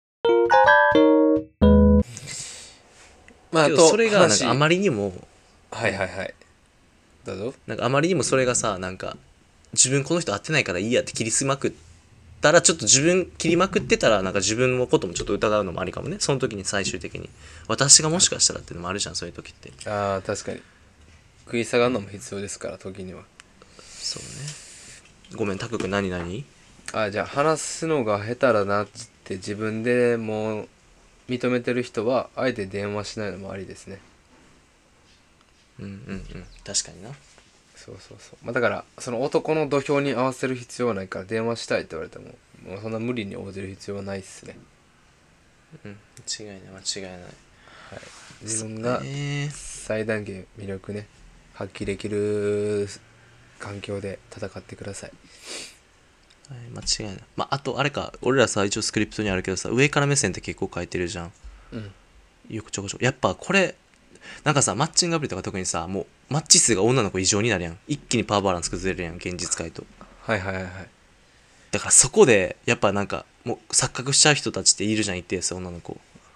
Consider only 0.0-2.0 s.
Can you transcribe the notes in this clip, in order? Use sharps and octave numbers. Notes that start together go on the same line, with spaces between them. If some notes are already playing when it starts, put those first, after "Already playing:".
F4 A#4
C5 G#5 A#5 F#6
D5 A5 B5 G6 G#6
D#4 A#4 C#5
D#2 G#3 B4